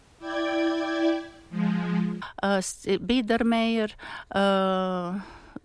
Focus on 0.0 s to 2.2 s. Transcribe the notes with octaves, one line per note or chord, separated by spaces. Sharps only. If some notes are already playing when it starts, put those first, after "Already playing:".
E4 D5 G5 G#6
F3 G#3